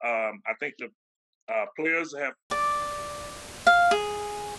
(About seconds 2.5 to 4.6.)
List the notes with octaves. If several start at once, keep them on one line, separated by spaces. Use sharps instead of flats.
D5
F5
G#4